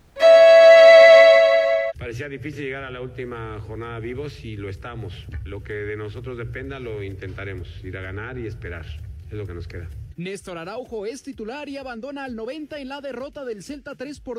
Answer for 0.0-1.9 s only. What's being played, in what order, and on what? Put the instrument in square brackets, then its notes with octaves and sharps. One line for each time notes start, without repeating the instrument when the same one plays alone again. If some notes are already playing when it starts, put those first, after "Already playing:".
[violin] C#5 E5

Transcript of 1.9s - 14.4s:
Parecía difícil llegar a la última jornada vivos y lo estamos. Lo que de nosotros dependa lo intentaremos, ir a ganar y esperar. Es lo que nos queda. Néstor Araujo es titular y abandona al 90 en la derrota del Celta 3 por